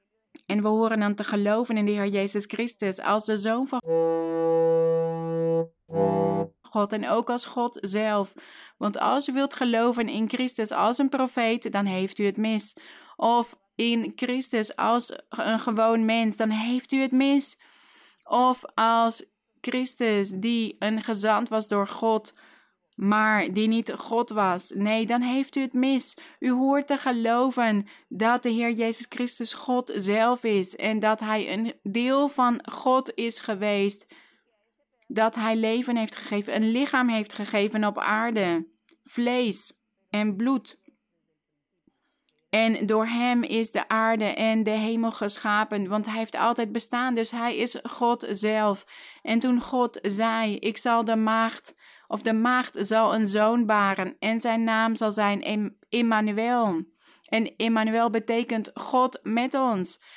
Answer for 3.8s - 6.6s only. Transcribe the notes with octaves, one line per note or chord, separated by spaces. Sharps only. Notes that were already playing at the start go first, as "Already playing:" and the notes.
E3
G2 E3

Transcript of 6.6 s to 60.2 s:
God en ook als God zelf. Want als u wilt geloven in Christus als een profeet, dan heeft u het mis. Of in Christus als een gewoon mens, dan heeft u het mis. Of als Christus die een gezant was door God, maar die niet God was. Nee, dan heeft u het mis. U hoort te geloven dat de Heer Jezus Christus God zelf is en dat Hij een deel van God is geweest. Dat Hij leven heeft gegeven, een lichaam heeft gegeven op aarde. vlees en bloed. En door hem is de aarde en de hemel geschapen, want hij heeft altijd bestaan, dus hij is God zelf. En toen God zei: Ik zal de maagd, of de maagd zal een zoon baren, en zijn naam zal zijn Emmanuel. En Emmanuel betekent God met ons.